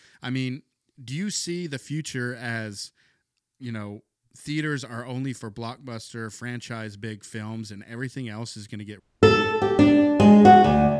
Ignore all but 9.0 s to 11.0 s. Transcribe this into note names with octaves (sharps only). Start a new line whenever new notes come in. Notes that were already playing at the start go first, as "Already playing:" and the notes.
A4
G4
D4
G#3
F#4
D2